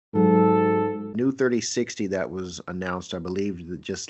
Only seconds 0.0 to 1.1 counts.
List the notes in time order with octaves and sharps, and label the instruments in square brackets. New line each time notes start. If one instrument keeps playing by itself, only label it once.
[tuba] G#2 [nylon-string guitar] F#3 [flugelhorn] A4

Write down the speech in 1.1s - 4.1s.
new 3060 that was announced, I believe, just